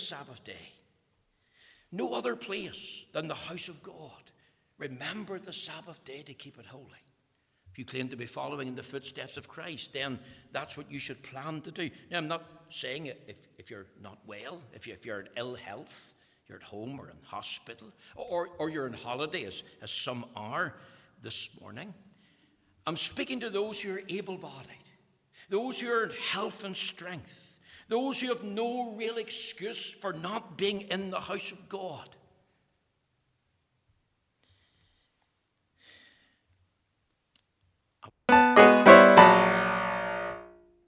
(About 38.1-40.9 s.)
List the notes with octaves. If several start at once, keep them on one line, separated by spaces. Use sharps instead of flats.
B3 A5
G#3 B3 F#4 G#4 D#5
G3 B3 E4 C5 C#5 E5
A#1 F#3 A5 B5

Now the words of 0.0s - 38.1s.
Sabbath day? No other place than the house of God. Remember the Sabbath day to keep it holy. If you claim to be following in the footsteps of Christ, then that's what you should plan to do. Now, I'm not saying if, if you're not well, if, you, if you're in ill health, you're at home or in hospital, or, or you're on holiday, as, as some are this morning. I'm speaking to those who are able bodied, those who are in health and strength, those who have no real excuse for not being in the house of God. I